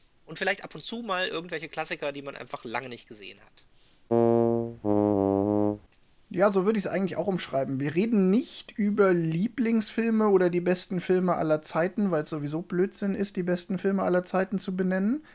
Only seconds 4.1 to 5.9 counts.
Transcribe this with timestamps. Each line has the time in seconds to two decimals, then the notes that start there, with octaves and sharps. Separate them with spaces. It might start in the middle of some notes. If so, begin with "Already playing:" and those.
Already playing: A#2
4.84 G#2
5.14 G2
5.43 G#2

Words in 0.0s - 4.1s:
Und vielleicht ab und zu mal irgendwelche Klassiker, die man einfach lange nicht gesehen hat.